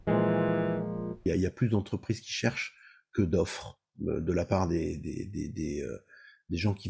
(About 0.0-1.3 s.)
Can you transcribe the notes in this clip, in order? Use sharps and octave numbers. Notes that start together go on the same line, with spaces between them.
A#2 E3 F3 G#3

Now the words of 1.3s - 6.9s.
y a, plus d'entreprises qui cherchent que d'offres euh, de la part des, des gens qui